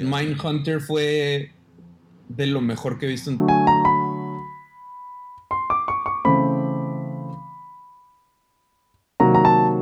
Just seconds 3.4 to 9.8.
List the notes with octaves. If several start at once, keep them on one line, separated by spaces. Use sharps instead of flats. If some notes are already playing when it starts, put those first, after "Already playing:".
Already playing: D3 F#3 A3
G#5
A#5
B5
C6
D6
C#6
C#6
C#3 E3 A3 C4 B5
C3 D#3 F#3 A#3 A#5
A#5
A5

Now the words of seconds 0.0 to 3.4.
Mindhunter fue de lo mejor que he visto en